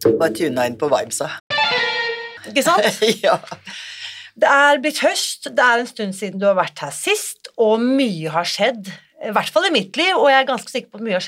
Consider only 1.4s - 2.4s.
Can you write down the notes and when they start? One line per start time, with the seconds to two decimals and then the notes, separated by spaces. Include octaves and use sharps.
1.51 D5
1.58 A5
1.65 F5
1.72 B4
1.78 A#4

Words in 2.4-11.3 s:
Ikke sant? ja. Det er blitt høst, det er en stund siden du har vært her sist, og mye har skjedd. I hvert fall i mitt liv, og jeg er ganske sikker på at mye har